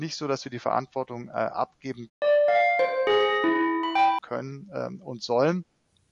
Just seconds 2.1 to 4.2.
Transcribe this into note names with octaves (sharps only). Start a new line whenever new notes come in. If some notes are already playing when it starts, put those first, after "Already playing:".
D5
F5
C5
G#4
A#6
E4
B5
G5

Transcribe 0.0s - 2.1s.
nicht so, dass wir die Verantwortung äh, abgeben